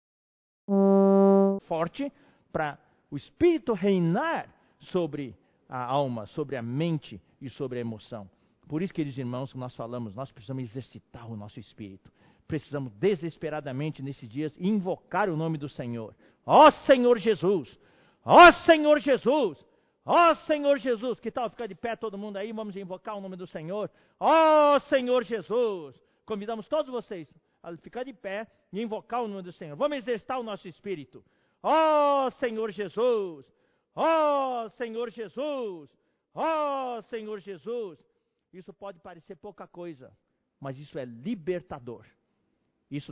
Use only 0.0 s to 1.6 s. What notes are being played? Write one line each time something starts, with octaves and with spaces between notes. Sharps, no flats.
G3